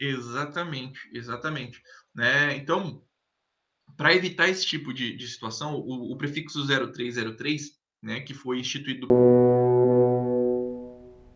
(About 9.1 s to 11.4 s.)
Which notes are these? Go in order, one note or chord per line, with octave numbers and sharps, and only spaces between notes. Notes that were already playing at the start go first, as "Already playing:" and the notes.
Already playing: B2
B2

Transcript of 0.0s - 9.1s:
Exatamente, exatamente. Né? Então, para evitar esse tipo de, de situação, o, o, prefixo 0303, né, que foi instituído